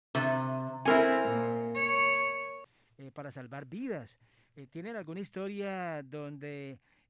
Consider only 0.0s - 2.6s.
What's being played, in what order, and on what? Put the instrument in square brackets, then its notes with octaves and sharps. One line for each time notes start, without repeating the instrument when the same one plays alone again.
[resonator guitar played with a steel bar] C3
[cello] C4 E4 [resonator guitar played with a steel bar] A#4 G#5
[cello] A#2
C#5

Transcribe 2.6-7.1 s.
eh, para salvar vidas. Eh, ¿Tienen alguna historia donde